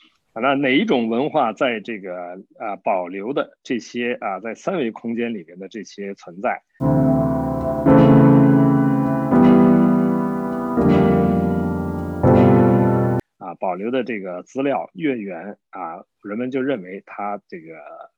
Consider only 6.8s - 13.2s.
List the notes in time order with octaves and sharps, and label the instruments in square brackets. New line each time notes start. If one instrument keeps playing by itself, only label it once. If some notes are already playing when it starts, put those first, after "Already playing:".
Already playing: [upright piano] D2 C3 E3 A3 C4
C#3 E3 A3 C4
E3 G3 B3
F2 D3 G3 A#3
B2 G3 C4 F4 A4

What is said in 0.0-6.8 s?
啊，那哪一种文化在这个啊保留的这些啊在三维空间里边的这些存在